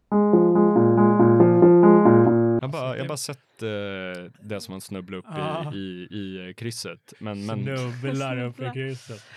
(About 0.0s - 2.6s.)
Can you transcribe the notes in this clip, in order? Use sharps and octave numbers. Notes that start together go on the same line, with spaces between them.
G#3
F3
G#3
A#2
G#3
A#2
F3
F3
G#3
A#2
A#2